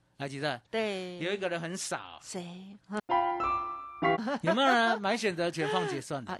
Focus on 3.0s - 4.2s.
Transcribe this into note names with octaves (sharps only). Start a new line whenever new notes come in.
F4 F5 G5 B5
D6 E6
E3 G4 F5 C#6 B6